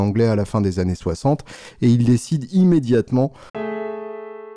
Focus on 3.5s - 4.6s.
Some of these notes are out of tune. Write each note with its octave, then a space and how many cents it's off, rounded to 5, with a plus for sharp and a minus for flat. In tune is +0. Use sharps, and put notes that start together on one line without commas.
A3 +0 G#4 +0 E5 +0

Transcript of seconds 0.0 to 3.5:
anglais à la fin des années 60 et il décide immédiatement